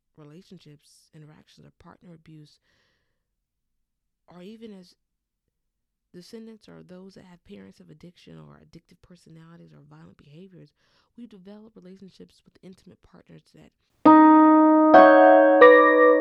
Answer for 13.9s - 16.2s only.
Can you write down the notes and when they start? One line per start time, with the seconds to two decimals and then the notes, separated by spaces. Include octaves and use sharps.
14.05 D#4
14.94 C#5 E5 F#5 C#6 G6
15.61 B4 D6 A#6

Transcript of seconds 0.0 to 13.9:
relationships, interactions, or partner abuse, or even as descendants or those that have parents of addiction or addictive personalities or violent behaviors, we develop relationships with intimate partners that